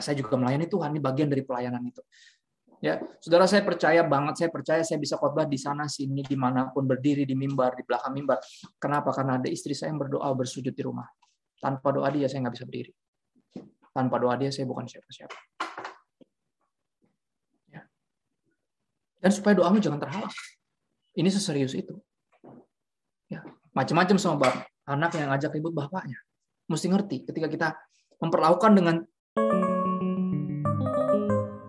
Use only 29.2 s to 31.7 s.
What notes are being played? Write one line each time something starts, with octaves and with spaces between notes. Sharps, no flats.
A3 C#5
F#3 D5
C#5
F#3
F#3
F#3
F#3
D3
D3
G#2 D5
C4
D#5
D5
C4 D#5
D5
G#3
G#2 C5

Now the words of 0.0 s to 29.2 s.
saya juga melayani Tuhan ini bagian dari pelayanan itu Ya, saudara saya percaya banget, saya percaya saya bisa khotbah di sana sini di mana pun berdiri di mimbar di belakang mimbar. Kenapa? Karena ada istri saya yang berdoa bersujud di rumah. Tanpa doa dia saya nggak bisa berdiri. Tanpa doa dia saya bukan siapa-siapa. Ya. Dan supaya doamu jangan terhalang. Ini seserius itu. Ya, macam-macam sama bapak. Anak yang ngajak ribut bapaknya. Mesti ngerti ketika kita memperlakukan dengan